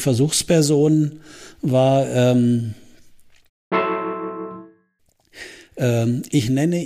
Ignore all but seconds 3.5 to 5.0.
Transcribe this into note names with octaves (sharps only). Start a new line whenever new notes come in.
F#3 E4 A4 C6 C#6 E6